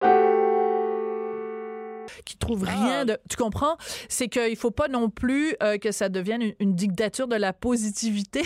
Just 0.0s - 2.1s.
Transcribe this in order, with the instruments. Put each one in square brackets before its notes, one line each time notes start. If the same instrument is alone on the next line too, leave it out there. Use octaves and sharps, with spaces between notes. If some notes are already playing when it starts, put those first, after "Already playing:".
[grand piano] A3 F#4 G4 [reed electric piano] C5 F#5 G5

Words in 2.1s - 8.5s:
qui trouvent ah. rien de... Tu comprends? C'est qu'il faut pas non plus euh, que ça devienne une, dictature de la positivité.